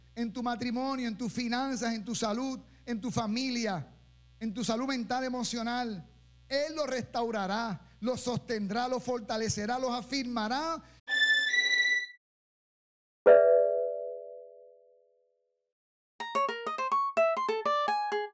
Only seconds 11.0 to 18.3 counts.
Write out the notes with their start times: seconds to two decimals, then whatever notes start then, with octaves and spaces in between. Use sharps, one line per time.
11.12 A6
11.52 B6
13.26 G#4 B4 D5 E5
16.20 A#5
16.35 C#5
16.48 A#4
16.66 D#5
16.78 C5
16.92 C#6
17.17 E5
17.37 C6
17.49 A4
17.65 D5
17.88 G#5
18.12 G#4